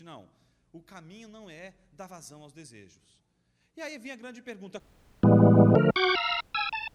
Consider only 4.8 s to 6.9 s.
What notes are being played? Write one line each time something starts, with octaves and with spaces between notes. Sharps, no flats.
A2 E3 G3 G#3 B3
D3 F3 A3 A#4
F#4 F#5 C#6 D6 G6
F5 A#5 E6
G#5 E6
A5